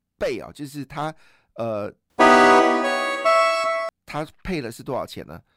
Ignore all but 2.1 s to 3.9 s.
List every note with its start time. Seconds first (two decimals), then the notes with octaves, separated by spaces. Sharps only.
2.19 B3 D#4 E4 G4 B4 C#5
2.84 C#5
3.25 E5 C#6